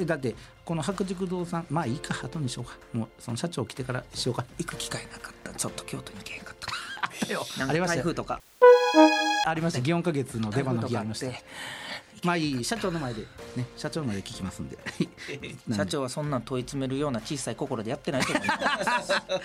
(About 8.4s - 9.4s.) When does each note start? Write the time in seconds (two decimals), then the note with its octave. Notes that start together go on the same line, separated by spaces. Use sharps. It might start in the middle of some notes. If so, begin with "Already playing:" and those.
8.62 B4 G#5
8.96 D#4 G#5